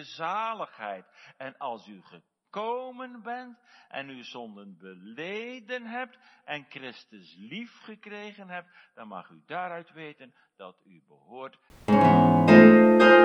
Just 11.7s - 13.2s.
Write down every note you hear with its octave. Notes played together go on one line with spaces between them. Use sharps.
G#2 C#4
E3 B3
A3 D#4 F4 A4 C5 D#5
F4 A#4 C5 G#5 D#6 G6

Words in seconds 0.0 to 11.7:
zaligheid. En als u gekomen bent en uw zonden beleden hebt en Christus lief gekregen hebt, dan mag u daaruit weten dat u behoort